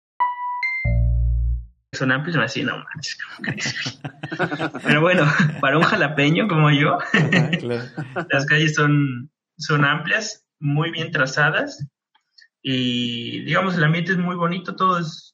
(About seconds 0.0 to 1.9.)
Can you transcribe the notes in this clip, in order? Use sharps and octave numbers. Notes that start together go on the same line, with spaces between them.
B5
C7
A#1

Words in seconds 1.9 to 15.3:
son amplias, me decir, no manches, ¿cómo crees? Pero bueno, para un jalapeño como yo, Ajá, claro. las calles son, son amplias, muy bien trazadas y digamos el ambiente es muy bonito, todo es